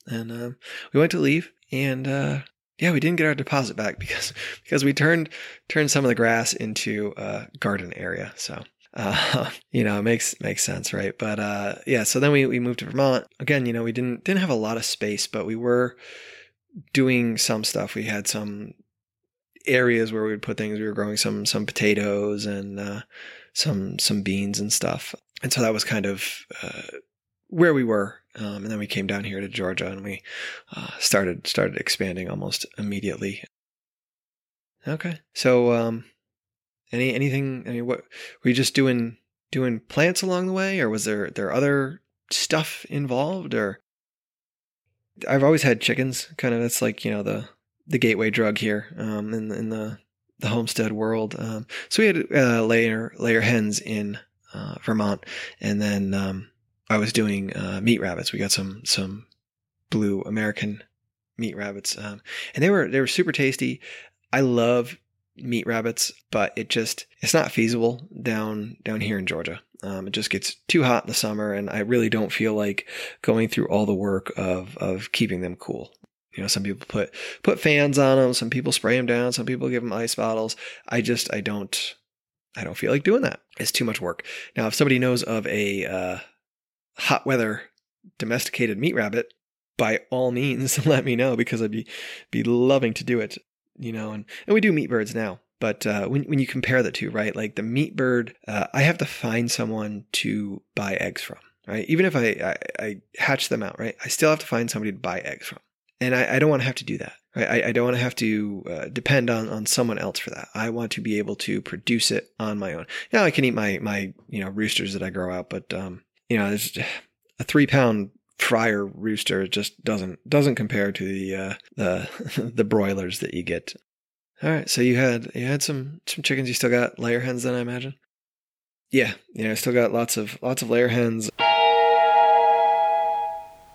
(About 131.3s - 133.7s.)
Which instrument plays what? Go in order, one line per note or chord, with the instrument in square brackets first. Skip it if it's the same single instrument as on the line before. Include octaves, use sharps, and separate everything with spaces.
[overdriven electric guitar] A#4 [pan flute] E5 [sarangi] G#5